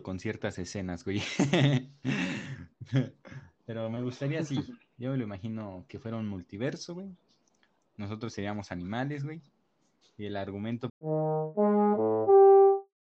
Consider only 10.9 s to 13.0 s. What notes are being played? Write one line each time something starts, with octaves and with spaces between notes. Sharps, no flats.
D#3
G#3
A2
G4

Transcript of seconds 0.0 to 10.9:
con ciertas escenas, güey. Pero me gustaría así, yo me lo imagino que fuera un multiverso, güey. Nosotros seríamos animales, güey. Y el argumento